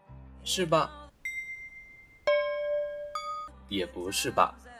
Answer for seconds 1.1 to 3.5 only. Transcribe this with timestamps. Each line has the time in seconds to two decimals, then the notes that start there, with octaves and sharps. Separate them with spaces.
1.25 C7
2.27 D5
3.15 D#6